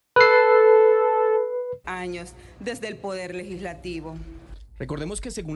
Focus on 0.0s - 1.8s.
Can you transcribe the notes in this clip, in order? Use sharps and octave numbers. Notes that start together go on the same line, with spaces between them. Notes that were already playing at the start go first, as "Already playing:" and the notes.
A4 B4 C7